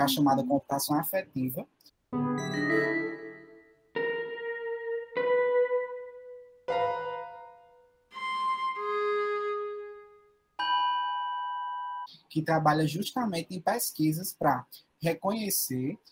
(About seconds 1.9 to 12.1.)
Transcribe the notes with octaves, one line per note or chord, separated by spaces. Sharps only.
D3 B3 G4 G#4
F#3 G4 E5 B6
D4 D#4 G#4 A#6
E4 A4 B6
A#4
B4
B4 F5 A#5
C6
G#4
G#5 B5 G6 F#7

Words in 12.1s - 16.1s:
que trabalha justamente em pesquisas para reconhecer